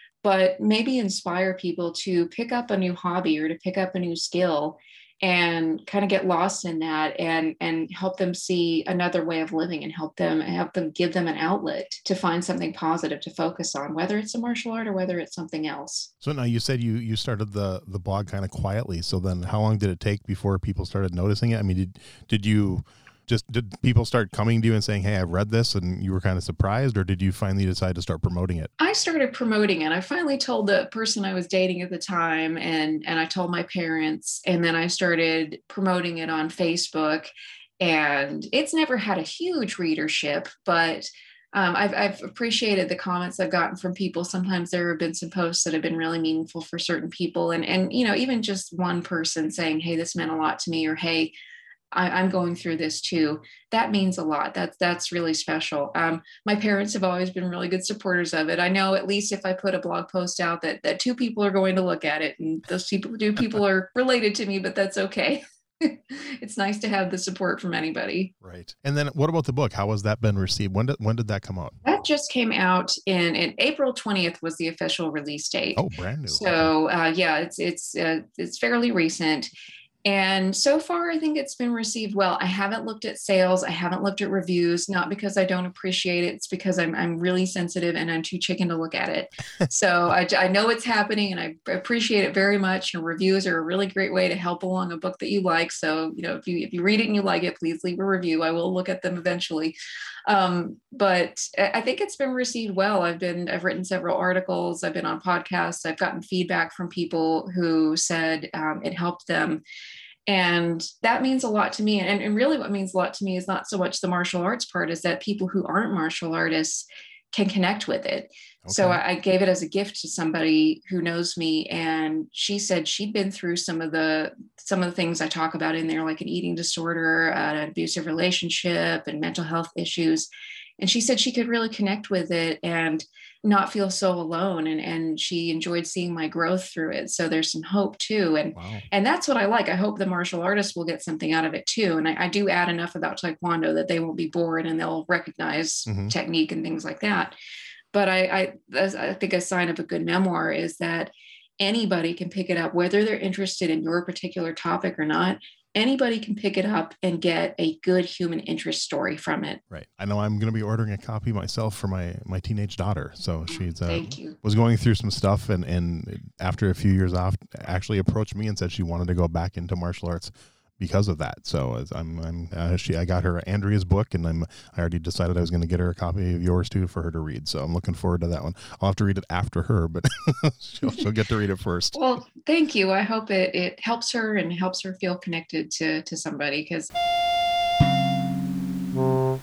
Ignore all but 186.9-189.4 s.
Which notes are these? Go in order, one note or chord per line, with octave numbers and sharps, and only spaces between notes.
F5
C#3 F#3 C4
C3